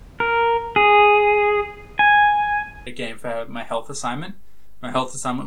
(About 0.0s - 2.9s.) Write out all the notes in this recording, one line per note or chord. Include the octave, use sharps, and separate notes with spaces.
A#4
G#4
G#5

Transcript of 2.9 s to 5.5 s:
a game for my health assignment. My health assignment